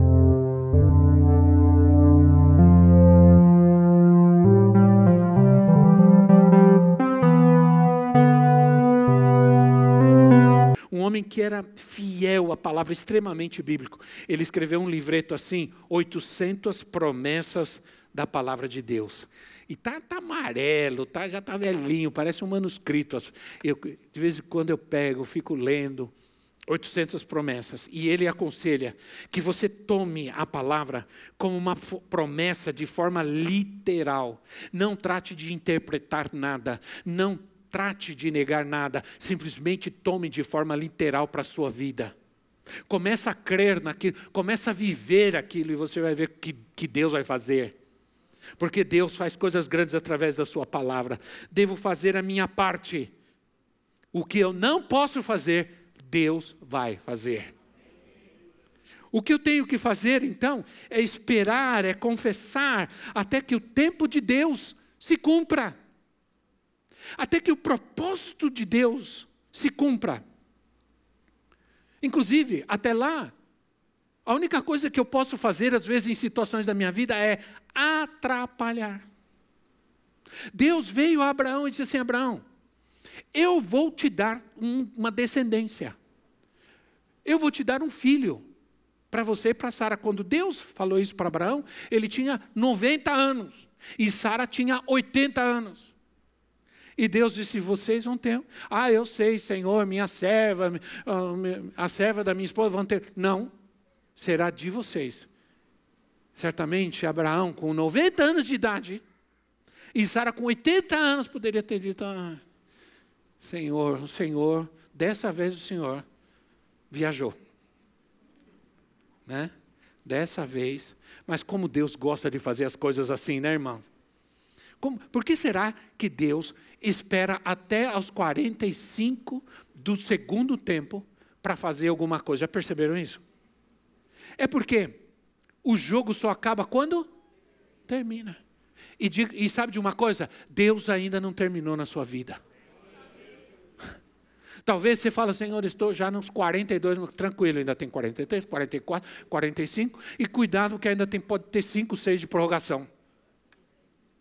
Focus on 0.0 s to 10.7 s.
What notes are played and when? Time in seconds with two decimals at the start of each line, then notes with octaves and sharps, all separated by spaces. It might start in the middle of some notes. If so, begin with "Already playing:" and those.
Already playing: F2 C3
0.73 F2 D3
0.82 G2
0.89 F2
2.59 F3
4.44 A2 G3
4.74 G3
5.06 F3
5.36 C3 G3
5.68 E3
5.76 D3
5.84 E3
5.99 F3
6.29 F3 G3
6.52 G3
6.99 C4
7.22 E3 B3
8.14 D3 B3
9.07 C3
10.01 C4
10.31 B3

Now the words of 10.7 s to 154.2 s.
um homem que era fiel à palavra, extremamente bíblico. Ele escreveu um livreto assim, 800 promessas da palavra de Deus. E tá, tá amarelo, tá, já está velhinho, parece um manuscrito. Eu, de vez em quando eu pego, fico lendo 800 promessas. E ele aconselha que você tome a palavra como uma promessa de forma literal. Não trate de interpretar nada, não trate de negar nada, simplesmente tome de forma literal para a sua vida. Começa a crer naquilo, começa a viver aquilo e você vai ver que, que Deus vai fazer. Porque Deus faz coisas grandes através da Sua palavra. Devo fazer a minha parte. O que eu não posso fazer, Deus vai fazer. O que eu tenho que fazer então é esperar, é confessar, até que o tempo de Deus se cumpra. Até que o propósito de Deus se cumpra. Inclusive, até lá, a única coisa que eu posso fazer, às vezes, em situações da minha vida é atrapalhar. Deus veio a Abraão e disse assim: Abraão, eu vou te dar um, uma descendência. Eu vou te dar um filho para você e para Sara. Quando Deus falou isso para Abraão, ele tinha 90 anos e Sara tinha 80 anos. E Deus disse: Vocês vão ter. Ah, eu sei, Senhor, minha serva, a serva da minha esposa vão ter. Não, será de vocês. Certamente Abraão, com 90 anos de idade, e Sara com 80 anos, poderia ter dito: ah, Senhor, o Senhor, dessa vez o Senhor viajou. Né? Dessa vez. Mas como Deus gosta de fazer as coisas assim, né, irmão? Como, por que será que Deus espera até aos 45 do segundo tempo para fazer alguma coisa? Já perceberam isso? É porque o jogo só acaba quando termina. E, e sabe de uma coisa? Deus ainda não terminou na sua vida. Talvez você fale, Senhor, estou já nos 42, tranquilo, ainda tem 43, 44, 45, e cuidado que ainda tem, pode ter 5, 6 de prorrogação.